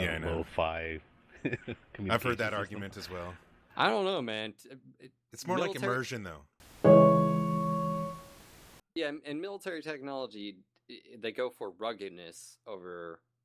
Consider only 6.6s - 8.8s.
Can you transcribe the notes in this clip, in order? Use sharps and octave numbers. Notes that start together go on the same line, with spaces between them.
C#2 E3 G#3 C#5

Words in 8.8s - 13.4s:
Yeah, and military technology, they go for ruggedness over